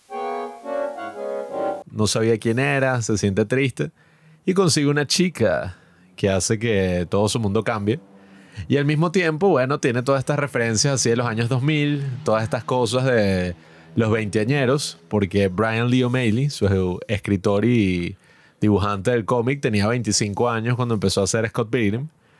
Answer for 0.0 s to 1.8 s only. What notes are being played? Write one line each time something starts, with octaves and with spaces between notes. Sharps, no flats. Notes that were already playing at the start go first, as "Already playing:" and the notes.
A#3 B3 G#4 C#5 G5
A#3 C#4 D4 F#4
G#2 E4 C#5 F5 F#5
G#3 B3 C#4 G#4
A2 D#3 F#3 G3 C4 C#4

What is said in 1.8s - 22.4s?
No sabía quién era, se siente triste y consigue una chica que hace que todo su mundo cambie. Y al mismo tiempo, bueno, tiene todas estas referencias así de los años 2000, todas estas cosas de los veinteañeros, porque Brian Lee O'Malley, su escritor y dibujante del cómic, tenía 25 años cuando empezó a hacer Scott Pilgrim.